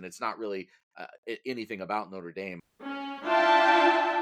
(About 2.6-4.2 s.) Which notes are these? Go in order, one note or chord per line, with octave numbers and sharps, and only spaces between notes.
C#4
D4 E4 F4 E5 G5 A5